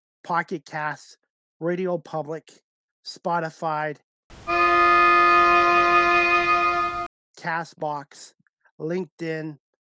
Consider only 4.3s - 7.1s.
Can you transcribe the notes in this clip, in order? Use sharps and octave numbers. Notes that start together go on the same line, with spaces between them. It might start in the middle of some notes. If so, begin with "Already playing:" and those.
F4 D#6